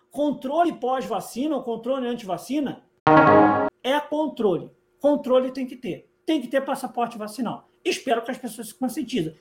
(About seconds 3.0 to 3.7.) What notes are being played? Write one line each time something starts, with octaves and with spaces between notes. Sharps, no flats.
D#3
C#4
G#2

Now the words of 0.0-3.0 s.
Controle pós-vacina ou controle anti-vacina